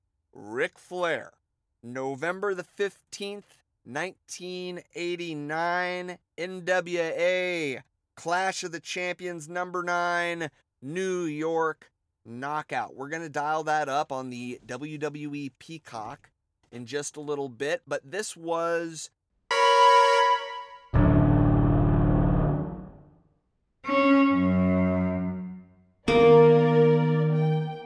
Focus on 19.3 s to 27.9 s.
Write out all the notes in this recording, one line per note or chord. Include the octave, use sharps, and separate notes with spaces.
A#4 C#5 B5
D1 A1 F#2 D3
C#4
F#2
D#3 A#3 B3 A#4 D5
G5